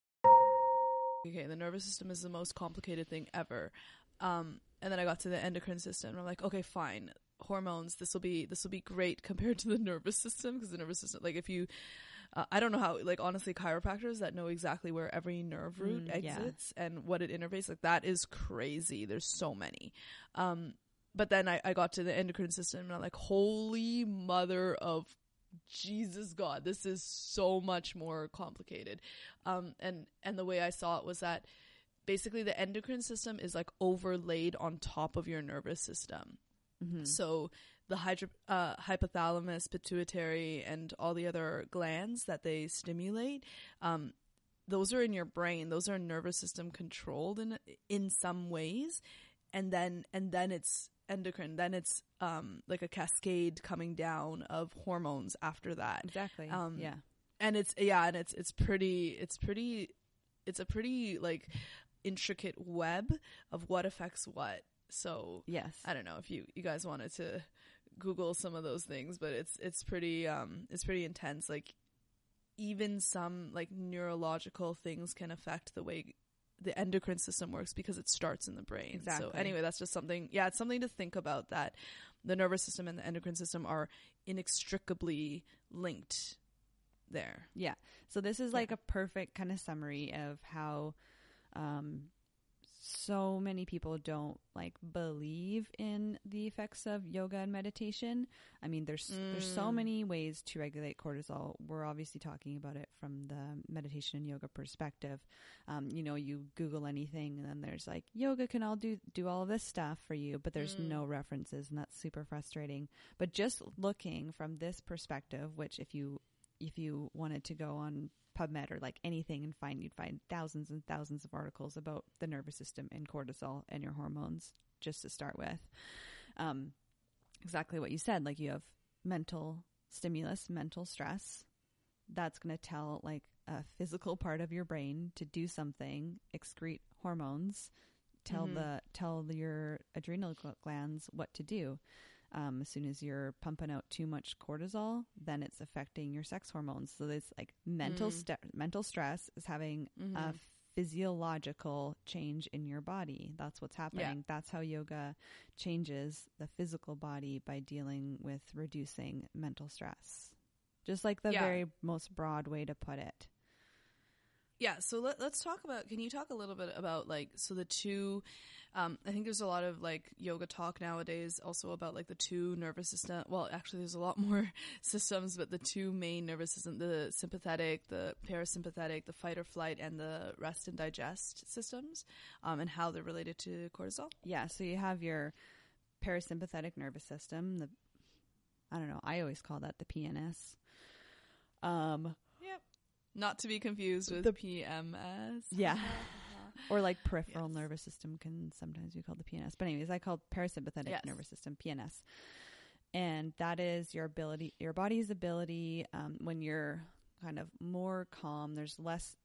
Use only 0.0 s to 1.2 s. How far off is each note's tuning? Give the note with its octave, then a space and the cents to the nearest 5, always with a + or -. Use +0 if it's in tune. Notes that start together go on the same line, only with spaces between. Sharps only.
C5 +0 A#5 +0